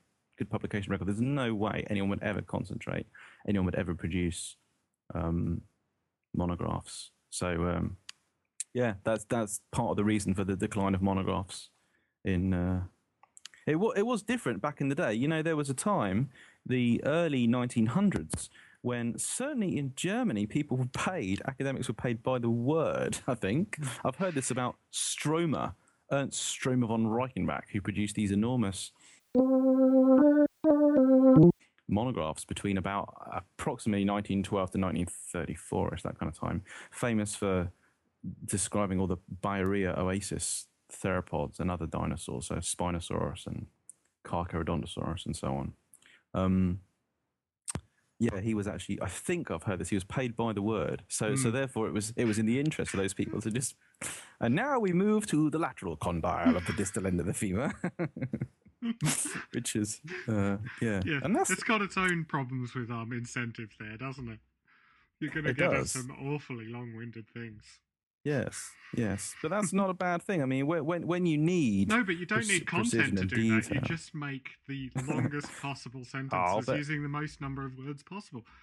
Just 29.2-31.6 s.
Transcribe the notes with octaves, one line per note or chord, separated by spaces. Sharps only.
B3
C4
D4
D#4
D4
C4
D#3
F3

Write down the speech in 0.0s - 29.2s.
good publication record. There's no way anyone would ever concentrate, anyone would ever produce um, monographs. So um, yeah, that's that's part of the reason for the decline of monographs. In uh, it wa- it was different back in the day. You know, there was a time, the early 1900s, when certainly in Germany people were paid, academics were paid by the word. I think I've heard this about Stromer, Ernst Stromer von Reichenbach, who produced these enormous